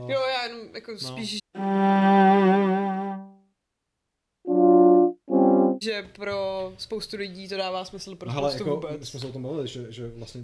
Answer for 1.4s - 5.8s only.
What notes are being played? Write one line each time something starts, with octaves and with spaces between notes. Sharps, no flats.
G3 G4
F#3 D4 F4
G3 C4 C#4 F4 G4